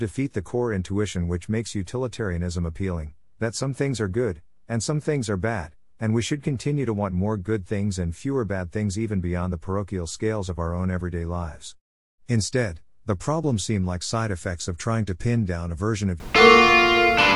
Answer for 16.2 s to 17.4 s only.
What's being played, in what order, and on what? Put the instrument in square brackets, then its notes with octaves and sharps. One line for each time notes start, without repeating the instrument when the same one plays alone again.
[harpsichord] A#3 F#4 A4 [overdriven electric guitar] F4
[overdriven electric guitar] D4 B4 [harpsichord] C6